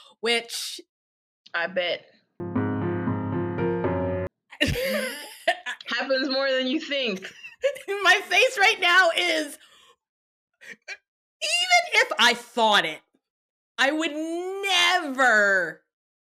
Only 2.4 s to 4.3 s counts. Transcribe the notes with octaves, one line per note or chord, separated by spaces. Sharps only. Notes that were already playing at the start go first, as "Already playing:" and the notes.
Already playing: G#2 F3
G#2
F3
G#2
F3
F3 A#4
F#2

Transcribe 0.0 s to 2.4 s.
which I bet